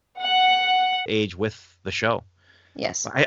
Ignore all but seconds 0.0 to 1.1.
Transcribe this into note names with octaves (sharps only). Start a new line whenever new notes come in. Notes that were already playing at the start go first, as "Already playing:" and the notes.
F#5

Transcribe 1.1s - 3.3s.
age with the show. Yes. I,